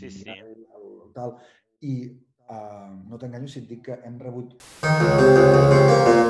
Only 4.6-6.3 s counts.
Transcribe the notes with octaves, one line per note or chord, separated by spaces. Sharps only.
D#3
C#2
C3
C#2
C#2
C3
A#3
A#2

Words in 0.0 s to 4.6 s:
sí, sí. El, el, tal. I uh, no t'enganyo si et dic que hem rebut